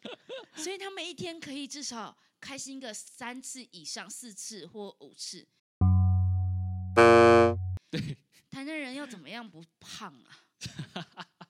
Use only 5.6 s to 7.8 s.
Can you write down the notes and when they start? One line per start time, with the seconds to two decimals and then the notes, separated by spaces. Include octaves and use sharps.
5.81 F#2
6.97 A#2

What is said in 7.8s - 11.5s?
对，台南人要怎么样不胖啊？